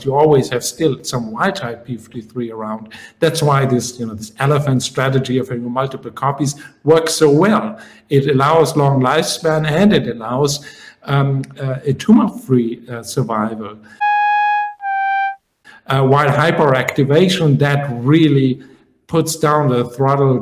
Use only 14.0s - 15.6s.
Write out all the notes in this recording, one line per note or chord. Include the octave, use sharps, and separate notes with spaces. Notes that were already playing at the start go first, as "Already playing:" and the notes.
Already playing: G#5
G5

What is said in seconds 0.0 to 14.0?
you always have still some wild type p53 around. That's why this, you know, this elephant strategy of having multiple copies works so well. It allows long lifespan and it allows um, uh, a tumor-free uh, survival.